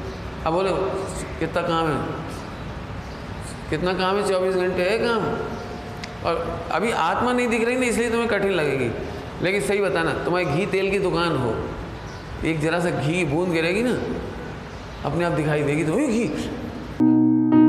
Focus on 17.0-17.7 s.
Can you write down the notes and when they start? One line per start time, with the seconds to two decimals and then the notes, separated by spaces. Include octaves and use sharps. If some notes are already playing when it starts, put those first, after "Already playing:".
Already playing: B2 D#4
17.52 B2 D#4